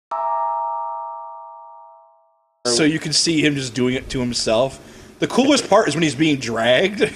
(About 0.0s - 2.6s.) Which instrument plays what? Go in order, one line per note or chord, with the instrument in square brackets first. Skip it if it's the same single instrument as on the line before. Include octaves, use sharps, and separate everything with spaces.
[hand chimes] E5 G#5 A#5 C6 D6 E6